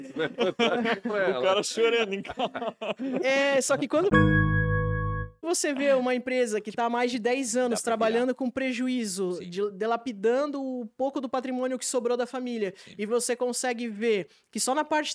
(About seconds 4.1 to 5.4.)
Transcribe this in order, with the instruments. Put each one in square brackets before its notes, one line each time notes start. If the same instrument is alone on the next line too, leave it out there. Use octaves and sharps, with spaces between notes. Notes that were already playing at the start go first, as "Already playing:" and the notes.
[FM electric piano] G1 G#2 D#3 B4 C#6 G#6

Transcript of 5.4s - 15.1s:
você vê uma empresa que está há mais de 10 anos trabalhando com prejuízo, Sim. de- delapidando o pouco do patrimônio que sobrou da família, e você consegue ver que só na parte